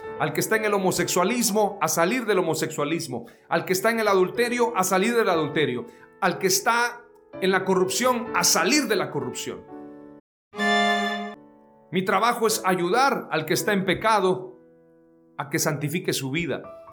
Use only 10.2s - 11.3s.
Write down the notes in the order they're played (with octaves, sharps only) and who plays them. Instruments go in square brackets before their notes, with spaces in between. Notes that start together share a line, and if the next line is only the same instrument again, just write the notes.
[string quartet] G#3 G#4 D5 F5 A6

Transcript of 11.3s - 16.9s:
Mi trabajo es ayudar al que está en pecado a que santifique su vida.